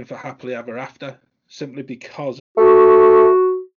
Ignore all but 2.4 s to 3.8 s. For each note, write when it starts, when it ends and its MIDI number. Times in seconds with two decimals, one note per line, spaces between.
2.57 3.28 57
2.57 3.60 66